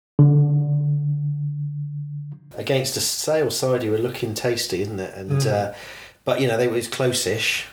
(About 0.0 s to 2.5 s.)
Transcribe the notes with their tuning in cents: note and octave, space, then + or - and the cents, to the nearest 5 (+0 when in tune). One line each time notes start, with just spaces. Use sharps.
D3 -10